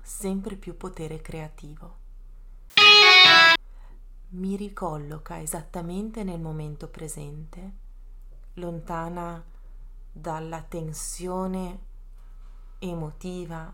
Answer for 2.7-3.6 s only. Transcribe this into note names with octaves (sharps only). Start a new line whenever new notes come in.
G#4
F#4
E4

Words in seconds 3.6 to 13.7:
Mi ricolloca esattamente nel momento presente, lontana dalla tensione emotiva,